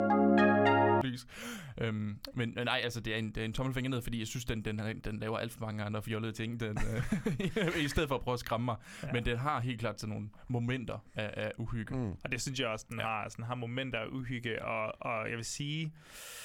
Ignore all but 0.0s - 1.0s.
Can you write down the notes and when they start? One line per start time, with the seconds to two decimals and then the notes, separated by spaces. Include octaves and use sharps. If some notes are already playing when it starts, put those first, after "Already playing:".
Already playing: G#2 G#3 C#4 F4 C#5 F5
0.10 G#4
0.38 D#5 G#5
0.65 F5 A#5